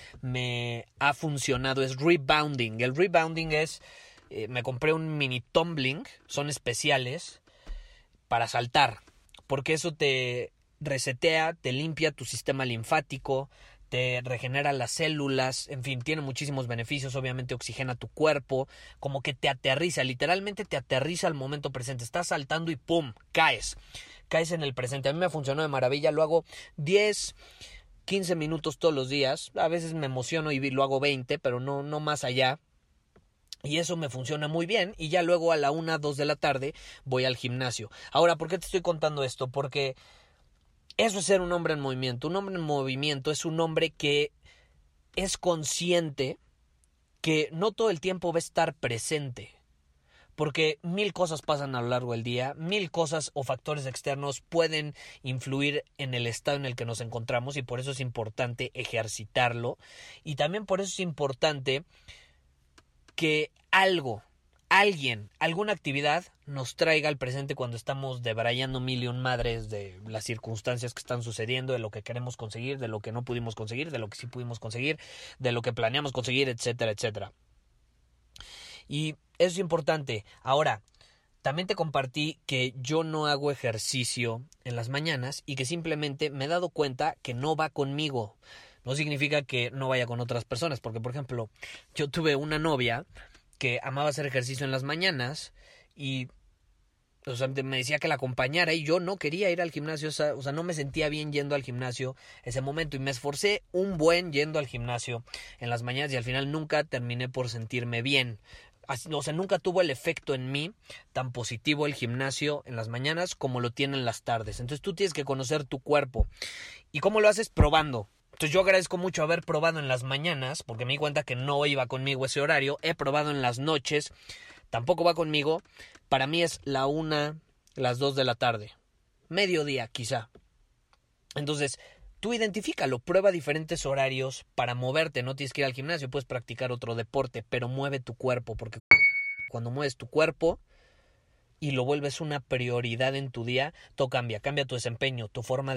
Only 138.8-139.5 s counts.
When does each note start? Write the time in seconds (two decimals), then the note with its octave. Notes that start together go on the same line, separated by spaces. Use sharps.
138.91 C#7